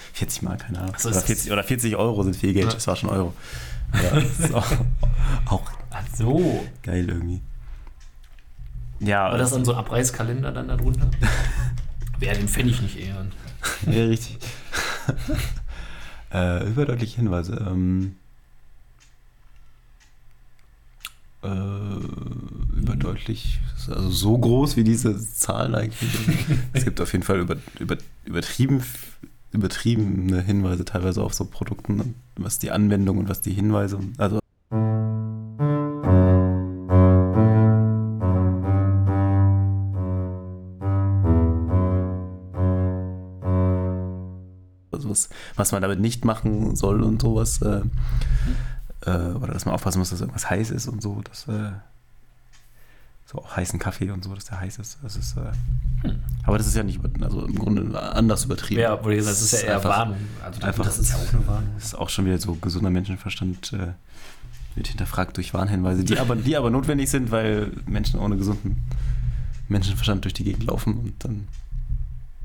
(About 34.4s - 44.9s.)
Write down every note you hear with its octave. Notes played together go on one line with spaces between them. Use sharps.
A2
D3
F#2
F#2
A2
F#2
G2
G2
F#2
G2
E2
F#2
F#2
F#2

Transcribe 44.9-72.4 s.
also was, was man damit nicht machen soll und sowas. Äh, äh, oder dass man aufpassen muss, dass irgendwas heiß ist und so. Das, äh, so auch heißen Kaffee und so, dass der heiß ist. Das ist äh, aber das ist ja nicht, also im Grunde anders übertrieben. Ja, wurde gesagt, das ist ja eher einfach- Warnung. Also einfach- das ist ja auch eine Warnung. Das ist auch schon wieder so gesunder Menschenverstand äh, wird hinterfragt durch Warnhinweise, die aber, die aber notwendig sind, weil Menschen ohne gesunden Menschenverstand durch die Gegend laufen und dann